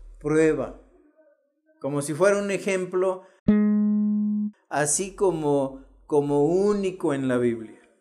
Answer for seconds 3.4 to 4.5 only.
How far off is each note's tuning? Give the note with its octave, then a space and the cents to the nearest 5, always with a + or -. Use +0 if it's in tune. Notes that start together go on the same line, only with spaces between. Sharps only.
G#3 +15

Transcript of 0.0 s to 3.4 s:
prueba, como si fuera un ejemplo